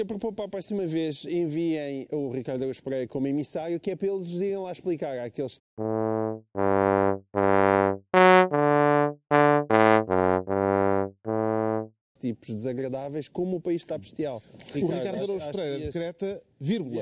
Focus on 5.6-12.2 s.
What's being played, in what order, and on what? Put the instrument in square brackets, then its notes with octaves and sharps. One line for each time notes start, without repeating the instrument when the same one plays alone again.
[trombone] A2
G2
G2
F#3
D3
D3
A2
F#2
G2
A2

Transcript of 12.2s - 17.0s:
tipos desagradáveis como o país está bestial. O Ricardo acho Pereira decreta vírgula.